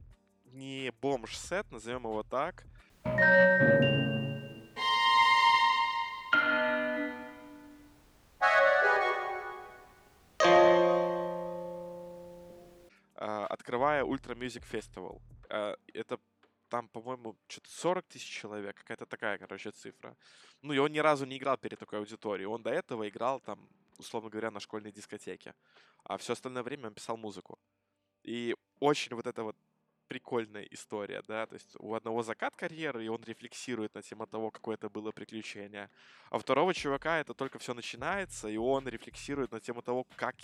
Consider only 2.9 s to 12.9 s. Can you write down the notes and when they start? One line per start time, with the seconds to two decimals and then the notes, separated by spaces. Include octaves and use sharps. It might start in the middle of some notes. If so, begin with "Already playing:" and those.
3.05 B1 F#3 D#5
3.18 F#3 C#5 A#5 G6 A#6
3.60 A1 D#2 A#2 C#3
3.82 A2 F7
4.78 A#5 C6
6.33 B3 D4 D#5 F6
8.42 C#5 D#5 E5 F#5 G#5
8.66 D5 F#5
8.83 G4 G#4 B4 D#5 G#5
9.00 F#4 C#6
10.40 F3 C5 C#5 D#5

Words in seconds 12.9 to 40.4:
э, открывая Ultra Music Festival. Э, это там, по-моему, что-то 40 тысяч человек, какая-то такая, короче, цифра. Ну, и он ни разу не играл перед такой аудиторией. Он до этого играл там, условно говоря, на школьной дискотеке. А все остальное время он писал музыку. И очень вот это вот прикольная история, да, то есть у одного закат карьеры, и он рефлексирует на тему того, какое это было приключение, а у второго чувака это только все начинается, и он рефлексирует на тему того, как